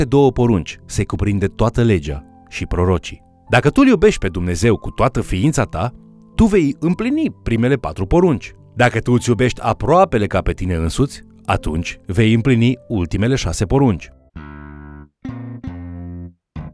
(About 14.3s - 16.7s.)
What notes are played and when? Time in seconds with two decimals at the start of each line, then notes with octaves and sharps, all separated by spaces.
14.36 D2
15.25 A#2 C4
15.64 F2 C4
16.56 F#1 D#2